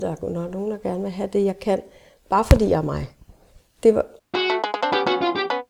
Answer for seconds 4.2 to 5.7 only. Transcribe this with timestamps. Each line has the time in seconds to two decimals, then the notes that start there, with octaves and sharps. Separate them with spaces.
4.34 G#3 F#4
4.50 A3
4.64 G#3
4.74 G#3
4.82 C4 D4
4.92 B3 C#4 G4
5.07 B3 C#4 F#4
5.22 F4
5.36 G4
5.50 B3 C#4